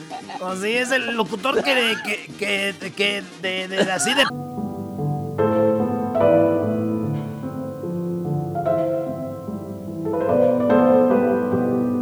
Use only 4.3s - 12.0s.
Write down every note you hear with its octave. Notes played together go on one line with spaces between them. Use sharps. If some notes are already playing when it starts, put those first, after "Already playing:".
Already playing: D3 B3
G3
D3
A2 A4 C5
B3
E5
E3 B4 D5
A2
D3
C4
F3
D3
F5
E3 C5 E5
C4
G3
E3
A4
B4
C5
B2 B4 D5
D5
B3 A4 C5
G3 G4 B4
B2 G4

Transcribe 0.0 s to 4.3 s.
Pues sí, es el locutor que, que, que, que de, de- así de